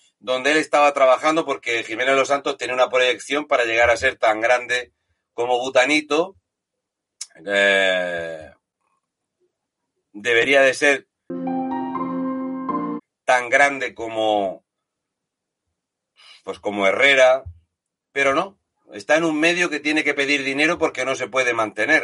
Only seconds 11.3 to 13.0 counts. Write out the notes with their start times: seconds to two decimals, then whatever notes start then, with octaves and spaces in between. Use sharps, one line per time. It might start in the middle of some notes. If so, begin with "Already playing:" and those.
Already playing: F3 C4
11.47 G5
11.71 A#5
11.95 F3 C4 C6
12.69 F3 A#3 D4 C6